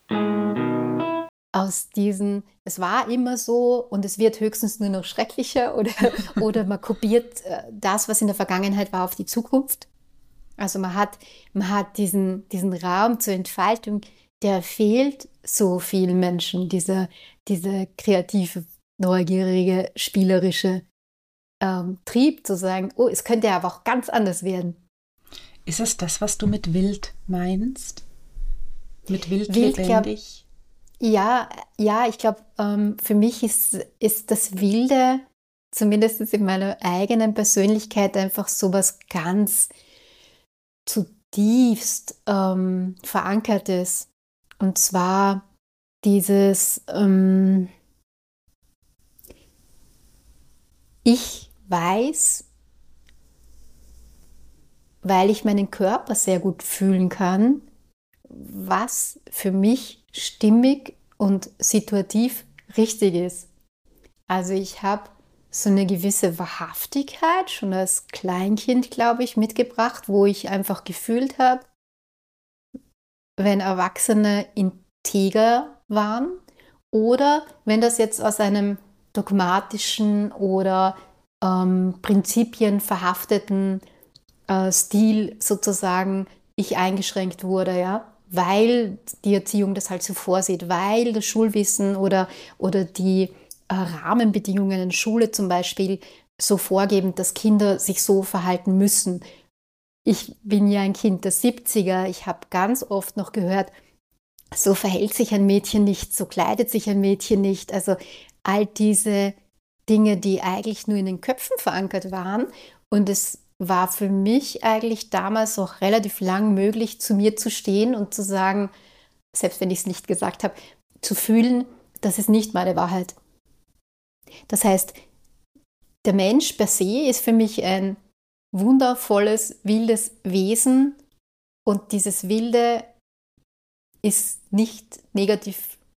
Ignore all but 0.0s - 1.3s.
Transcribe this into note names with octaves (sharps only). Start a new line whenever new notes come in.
A2 G#3 G#4
B2 D#3
E4